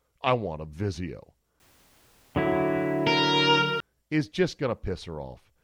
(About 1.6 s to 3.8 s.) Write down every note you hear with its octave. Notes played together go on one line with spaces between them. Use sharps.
D3 F#3 E4
A#4